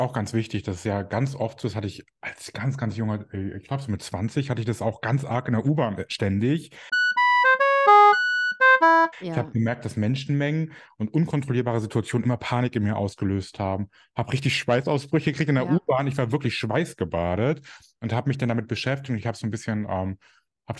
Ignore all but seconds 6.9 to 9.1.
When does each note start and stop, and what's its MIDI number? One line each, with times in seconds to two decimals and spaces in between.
6.92 7.11 90
7.17 7.43 83
7.44 7.54 72
7.60 7.86 73
7.87 8.12 68
8.13 8.51 90
8.61 8.75 72
8.82 9.05 64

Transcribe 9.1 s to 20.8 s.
Ich habe Ja, gemerkt, dass Menschenmengen und unkontrollierbare Situationen immer Panik in mir ausgelöst haben. Habe richtig Schweißausbrüche gekriegt in der ja, U-Bahn. Ich war wirklich schweißgebadet und habe mich dann damit beschäftigt und ich habe so ein bisschen, ähm, habe